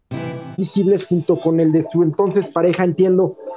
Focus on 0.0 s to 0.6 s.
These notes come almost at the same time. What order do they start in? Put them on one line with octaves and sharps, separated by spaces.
C3 E4 E3